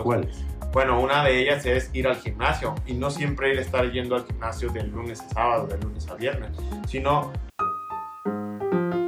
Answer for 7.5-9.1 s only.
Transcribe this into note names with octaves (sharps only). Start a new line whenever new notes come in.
D#6
A5
G#2
G4
F3
F4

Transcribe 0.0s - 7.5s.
cuáles? Bueno, una de ellas es ir al gimnasio y no siempre ir a estar yendo al gimnasio de lunes a sábado, de lunes a viernes, sino